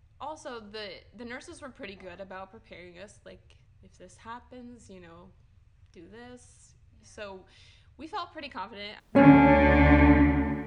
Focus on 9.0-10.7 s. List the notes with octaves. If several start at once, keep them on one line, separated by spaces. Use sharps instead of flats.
D2 D3 C#4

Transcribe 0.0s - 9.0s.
also the the nurses were pretty good about preparing us. Like if this happens, you know, do this. So we felt pretty confident.